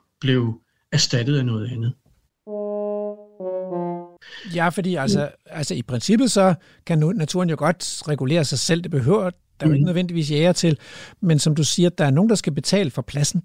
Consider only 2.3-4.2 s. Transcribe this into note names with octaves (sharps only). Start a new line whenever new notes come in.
G#3
F#3
F3